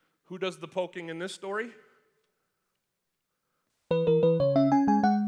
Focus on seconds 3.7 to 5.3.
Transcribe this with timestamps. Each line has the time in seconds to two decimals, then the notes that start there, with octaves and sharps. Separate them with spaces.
3.91 E3 B4
4.07 E3 A#4
4.23 E3 B4
4.40 C#3 C#5
4.56 C#4 E5
4.72 C#4 G#5
4.88 G#3 G#5
5.03 G#3 F#5